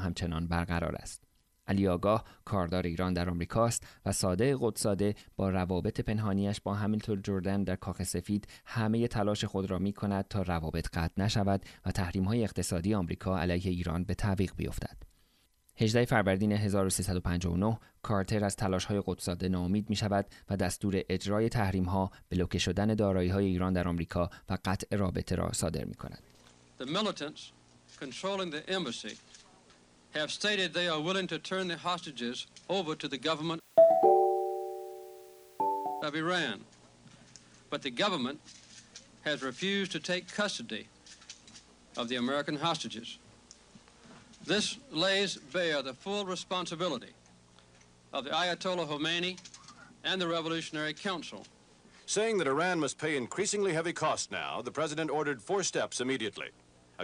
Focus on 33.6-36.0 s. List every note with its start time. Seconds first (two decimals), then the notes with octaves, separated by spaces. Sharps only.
33.78 E5
33.90 F#5
34.03 F#4 A4 D5 G5
35.60 D4 G4 B4 D5 A5
35.86 F#5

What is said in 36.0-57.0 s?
of Iran. But the government has refused to take custody of the American hostages. This lays bare the full responsibility of the Ayatollah Khomeini and the Revolutionary Council. Saying that Iran must pay increasingly heavy costs now, the president ordered four steps immediately. A